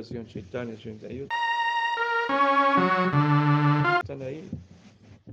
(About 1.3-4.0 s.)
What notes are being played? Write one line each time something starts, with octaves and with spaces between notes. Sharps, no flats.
A#5
A#4
C#4
F#3
D3
F4